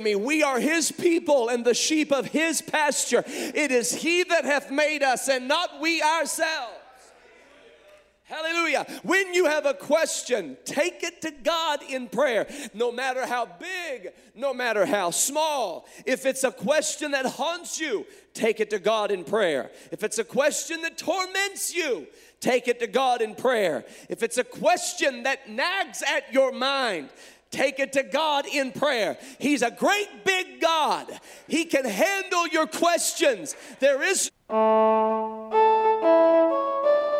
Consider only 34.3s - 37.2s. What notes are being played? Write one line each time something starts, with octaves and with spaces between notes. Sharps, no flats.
A3
A4
E4
C#5
D5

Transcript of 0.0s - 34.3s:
me. We are his people and the sheep of his pasture. It is he that hath made us and not we ourselves. Hallelujah. When you have a question, take it to God in prayer. No matter how big, no matter how small. If it's a question that haunts you, take it to God in prayer. If it's a question that torments you, take it to God in prayer. If it's a question that nags at your mind, Take it to God in prayer. He's a great big God. He can handle your questions. There is